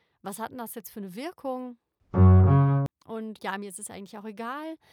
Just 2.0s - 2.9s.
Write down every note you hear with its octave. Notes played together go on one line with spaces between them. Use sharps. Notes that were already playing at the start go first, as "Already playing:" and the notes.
F#2
C#3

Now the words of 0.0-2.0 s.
was hat denn das jetzt für eine Wirkung?